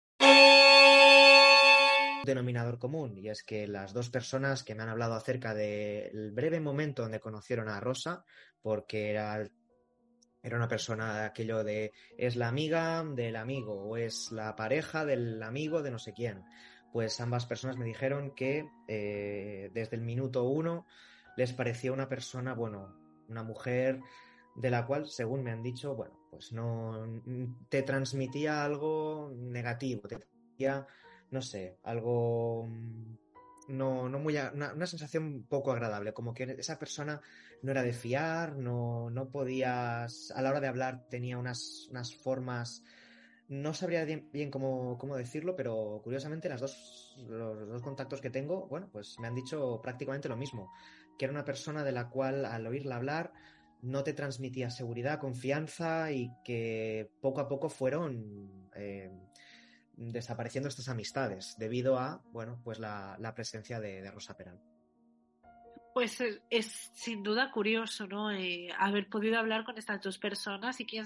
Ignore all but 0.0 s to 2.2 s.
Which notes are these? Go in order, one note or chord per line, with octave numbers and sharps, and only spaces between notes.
C#4 A5